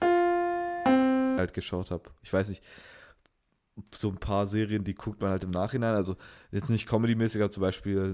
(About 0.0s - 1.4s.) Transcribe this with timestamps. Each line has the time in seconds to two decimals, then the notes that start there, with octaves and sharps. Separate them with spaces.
0.02 F4
0.86 C4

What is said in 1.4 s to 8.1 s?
halt geschaut habe. Ich weiß nicht, so ein paar Serien, die guckt man halt im Nachhinein. Also jetzt nicht Comedy-mäßig, aber zum Beispiel